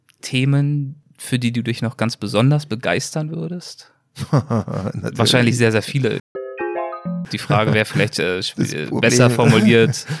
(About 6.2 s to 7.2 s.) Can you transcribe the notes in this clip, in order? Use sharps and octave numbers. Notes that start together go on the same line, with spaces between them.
G4 C5
F4 G#4 G#5 G6 A#6 D#7
C5 E5 F5 G#5 C6
D#6
F3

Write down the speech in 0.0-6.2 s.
Themen, für die du dich noch ganz besonders begeistern würdest? Wahrscheinlich sehr, sehr viele.